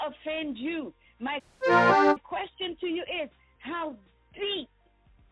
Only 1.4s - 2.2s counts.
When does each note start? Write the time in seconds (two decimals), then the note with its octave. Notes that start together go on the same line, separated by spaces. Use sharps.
1.63 C5
1.68 A#2 F3 F4 A#4
1.89 D4 G4